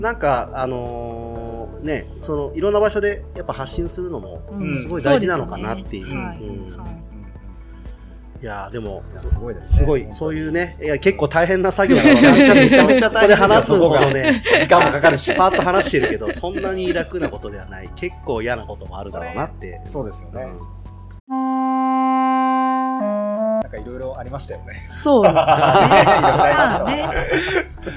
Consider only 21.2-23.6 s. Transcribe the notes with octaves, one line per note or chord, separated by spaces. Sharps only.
C4
G#3
A3